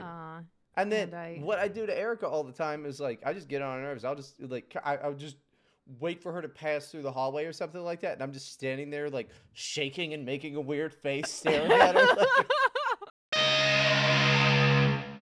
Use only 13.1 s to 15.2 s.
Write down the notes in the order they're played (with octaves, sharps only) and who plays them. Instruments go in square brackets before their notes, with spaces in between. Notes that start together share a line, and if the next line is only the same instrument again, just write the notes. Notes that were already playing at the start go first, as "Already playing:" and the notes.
[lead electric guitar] C#2 D#5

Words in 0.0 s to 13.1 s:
Uh, and then and I- what I do to Erica all the time is like I just get on her nerves. I'll just like I, I'll just wait for her to pass through the hallway or something like that, and I'm just standing there like shaking and making a weird face, staring at her. like-